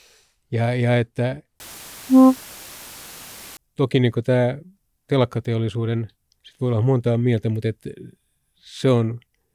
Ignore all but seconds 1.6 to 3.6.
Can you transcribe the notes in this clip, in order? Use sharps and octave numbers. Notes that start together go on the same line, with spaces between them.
C4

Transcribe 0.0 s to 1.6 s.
Ja, ja että